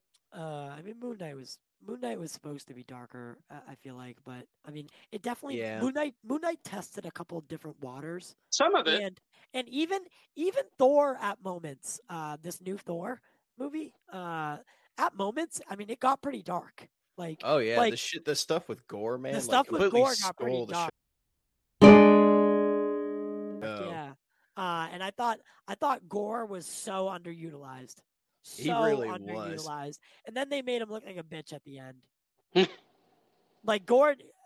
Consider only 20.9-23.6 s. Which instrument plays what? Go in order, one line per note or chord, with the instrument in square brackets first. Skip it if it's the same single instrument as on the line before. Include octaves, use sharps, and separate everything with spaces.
[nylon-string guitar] G#3 D4 G#4 D5